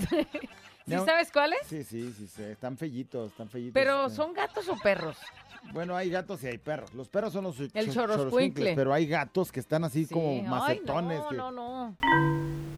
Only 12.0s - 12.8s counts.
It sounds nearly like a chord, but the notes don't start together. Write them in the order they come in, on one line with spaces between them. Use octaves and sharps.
C#4 E4 D3